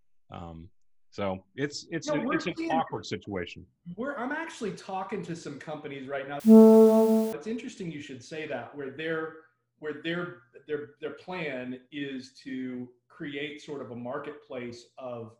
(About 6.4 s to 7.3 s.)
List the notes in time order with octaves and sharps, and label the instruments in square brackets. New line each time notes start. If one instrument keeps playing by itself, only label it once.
[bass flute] A3